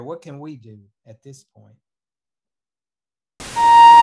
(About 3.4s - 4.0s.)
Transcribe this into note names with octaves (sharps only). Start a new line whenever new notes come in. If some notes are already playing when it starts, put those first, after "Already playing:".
A#5